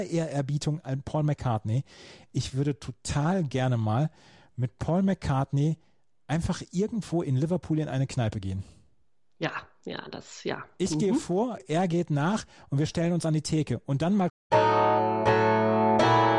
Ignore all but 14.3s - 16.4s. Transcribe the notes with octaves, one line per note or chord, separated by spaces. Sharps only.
A2 F#3 A3 D#4
A2 F#3 A3
A#2 F#3 A3 E4